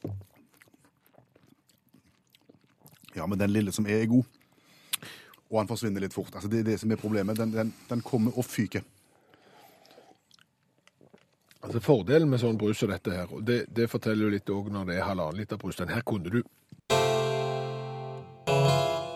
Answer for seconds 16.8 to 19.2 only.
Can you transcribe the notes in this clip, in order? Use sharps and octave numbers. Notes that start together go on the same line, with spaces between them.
C3 A3 C4 F4 G4
C#3 E3
E3 F4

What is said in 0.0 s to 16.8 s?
Ja, men den lille som er, er god. Og han forsvinner litt fort. Altså, det er det som er problemet. Den, den, den kommer og fyker. Altså Fordelen med sånn brus som dette her, og det, det forteller jo litt òg når det er halvannen liter brus, den her kunne du